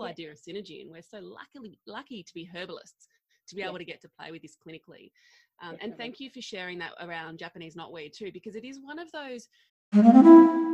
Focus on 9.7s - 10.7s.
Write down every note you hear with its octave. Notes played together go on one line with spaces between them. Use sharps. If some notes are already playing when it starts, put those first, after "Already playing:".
G#3
A#3
C4
E4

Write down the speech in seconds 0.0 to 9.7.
yep. idea of synergy, and we're so luckily lucky to be herbalists to be able to get to play with this clinically. Um, and thank you for sharing that around Japanese knotweed too, because it is one of those